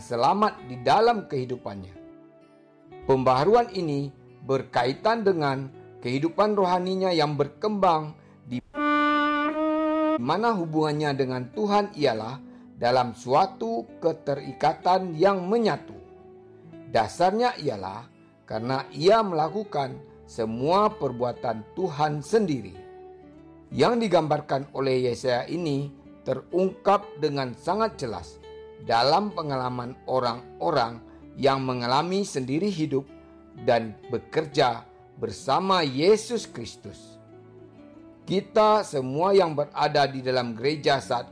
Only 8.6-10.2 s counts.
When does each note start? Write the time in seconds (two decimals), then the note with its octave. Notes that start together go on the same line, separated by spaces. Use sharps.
8.77 D4
9.52 D#4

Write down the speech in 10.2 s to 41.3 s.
mana hubungannya dengan Tuhan ialah dalam suatu keterikatan yang menyatu. Dasarnya ialah karena ia melakukan semua perbuatan Tuhan sendiri. Yang digambarkan oleh Yesaya ini terungkap dengan sangat jelas dalam pengalaman orang-orang yang mengalami sendiri hidup dan bekerja bersama Yesus Kristus. Kita semua yang berada di dalam gereja saat